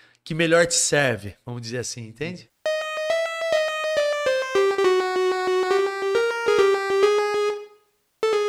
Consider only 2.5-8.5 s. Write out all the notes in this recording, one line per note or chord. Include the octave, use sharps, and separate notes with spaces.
D#5
E5
D#5
D5
C5
G4
G4
F#4
G4
A#4
G#4
G4
G#4
A4
G#4